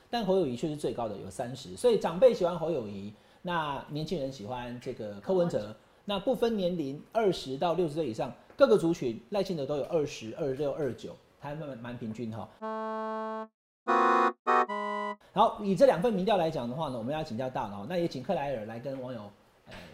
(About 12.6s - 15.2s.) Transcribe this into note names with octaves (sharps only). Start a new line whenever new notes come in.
A3
A#3 C4 F4 F#4 B4 D#6
B3 F#4 G4 A4 D#5 D#6
G#3 B5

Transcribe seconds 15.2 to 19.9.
好，以这两份民调来讲的话呢，我们要请教大佬，那也请克莱尔来跟网友，呃，